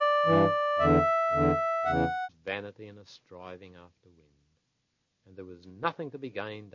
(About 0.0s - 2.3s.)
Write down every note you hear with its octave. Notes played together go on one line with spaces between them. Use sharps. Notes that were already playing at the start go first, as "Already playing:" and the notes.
Already playing: D5
G2 E3
E2 D3 E5
E2 D3
E2 C#3 E3 F#5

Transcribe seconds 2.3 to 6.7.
vanity and a striving after wind, and there was nothing to be gained